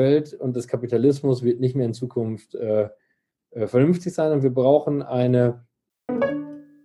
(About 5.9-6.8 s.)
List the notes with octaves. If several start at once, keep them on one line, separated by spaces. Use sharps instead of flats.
B3
A#3
C#5
D4